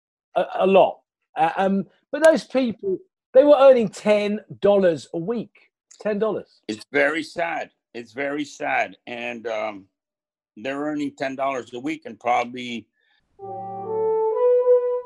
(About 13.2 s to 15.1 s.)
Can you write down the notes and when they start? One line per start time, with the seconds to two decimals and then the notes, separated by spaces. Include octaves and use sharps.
13.41 A2 F#3 G4
13.86 A4
14.32 B4
14.62 B4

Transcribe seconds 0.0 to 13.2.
a, a, lot. Uh, um, but those people, they were earning $10 a week. $10. It's very sad. It's very sad. And um, they're earning $10 a week and probably